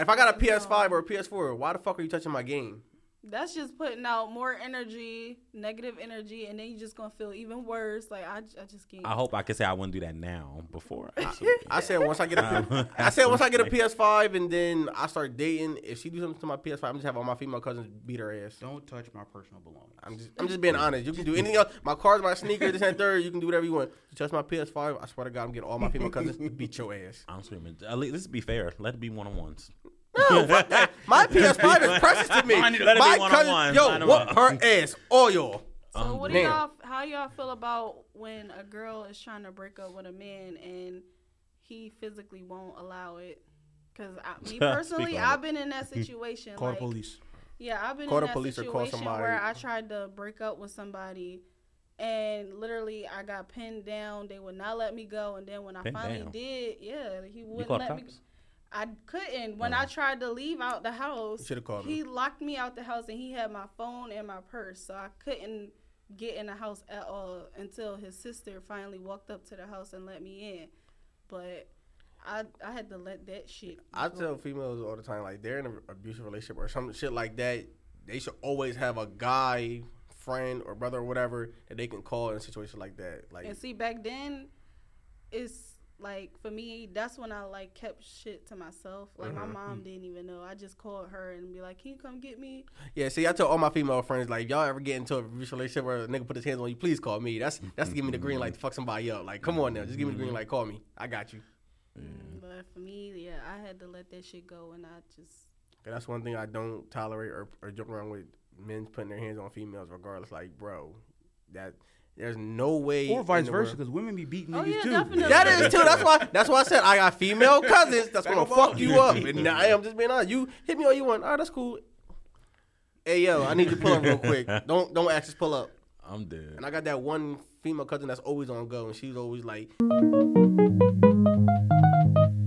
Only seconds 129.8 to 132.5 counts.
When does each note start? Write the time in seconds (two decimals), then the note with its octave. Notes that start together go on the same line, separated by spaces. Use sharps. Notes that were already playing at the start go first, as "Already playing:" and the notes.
Already playing: A#3
129.91 D#5
130.02 D#4
130.13 C#5
130.35 F#3 A#4
130.59 G#4
130.70 G#2
130.81 B4
131.03 G#3 B4
131.26 D#5
131.37 G#2
131.48 F5
131.71 D#3 F5
131.83 F#5
131.93 F5
132.05 G#2
132.16 D#5